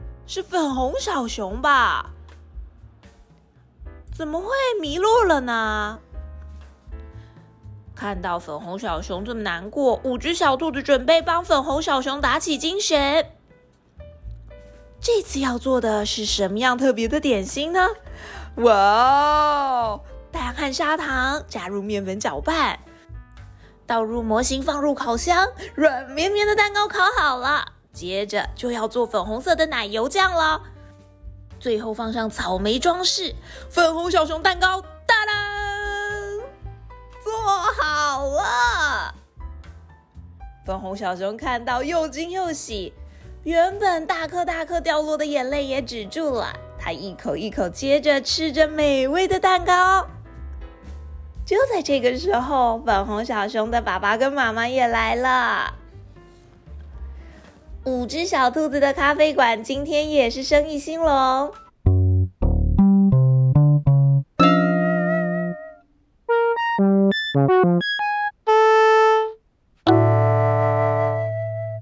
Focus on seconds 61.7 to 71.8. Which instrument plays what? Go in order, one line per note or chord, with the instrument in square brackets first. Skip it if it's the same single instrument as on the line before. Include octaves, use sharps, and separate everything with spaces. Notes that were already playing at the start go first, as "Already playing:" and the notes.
[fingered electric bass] F#2
D1
G3
C3
D3
C#3
[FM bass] F3 [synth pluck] C#4 D4 [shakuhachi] D#5 [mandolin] F5 E6
[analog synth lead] A#4
A#5
G3
A6
C#3
F#4
F3
G#6
G#5
[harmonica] A4
[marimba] A2 [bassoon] D3 [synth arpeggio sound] E4 F#4 [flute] E5